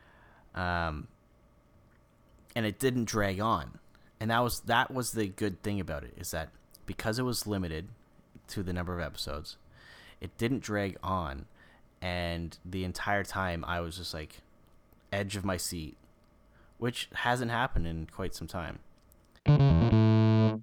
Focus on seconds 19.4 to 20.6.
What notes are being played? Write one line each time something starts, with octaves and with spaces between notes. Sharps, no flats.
D3
C#3
E2
A#2
A2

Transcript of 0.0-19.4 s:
Um, and it didn't drag on, and that was that was the good thing about it is that because it was limited to the number of episodes, it didn't drag on, and the entire time I was just like edge of my seat, which hasn't happened in quite some time.